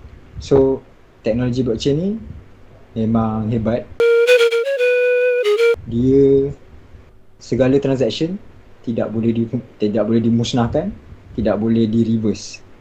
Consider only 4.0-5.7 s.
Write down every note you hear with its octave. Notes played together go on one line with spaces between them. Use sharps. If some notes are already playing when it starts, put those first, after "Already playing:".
Already playing: A#4
B4
A#4
A#4
C#5
B4
G#4
A#4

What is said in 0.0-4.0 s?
So teknologi blockchain ni memang hebat.